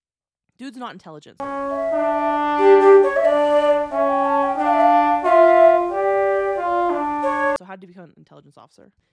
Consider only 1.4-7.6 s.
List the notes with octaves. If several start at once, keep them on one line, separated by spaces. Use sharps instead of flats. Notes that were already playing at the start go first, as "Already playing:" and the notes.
Already playing: C#4
E5
D4
G4
G4
C#5
E5
D4 D5
C#4 E5
G5
A5
G5
D4 G5
F5
E5
F5
F4 E5
G4 D5
F4
D4
C#5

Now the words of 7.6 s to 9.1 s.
So, how did he become an intelligence officer?